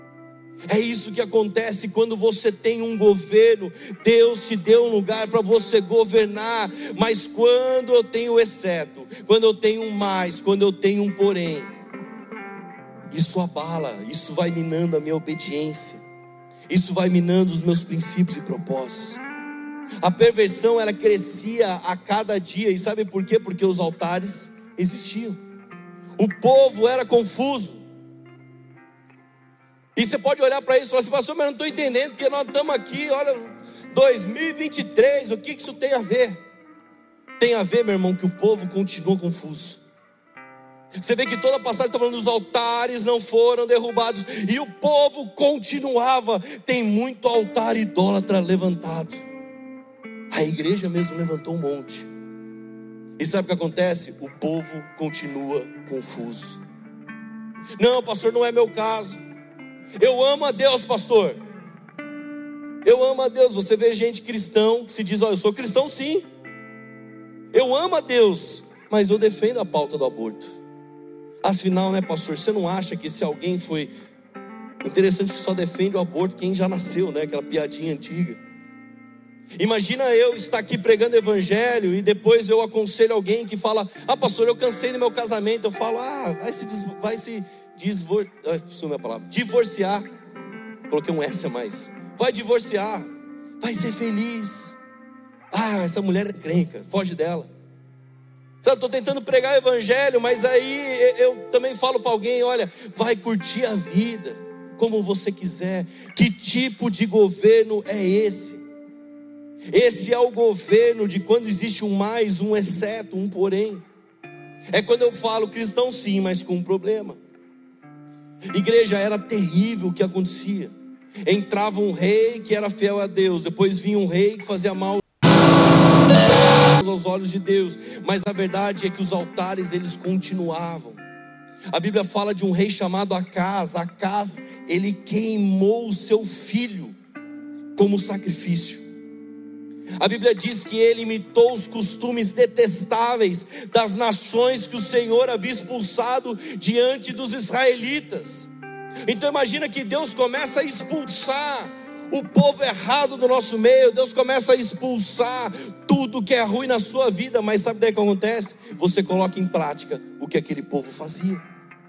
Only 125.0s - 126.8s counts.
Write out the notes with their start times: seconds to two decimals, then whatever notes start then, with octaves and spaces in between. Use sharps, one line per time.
125.24 E3 G3 C#4
126.10 C#5 E5
126.28 D3 B4 C#5 D#5 G5 G#5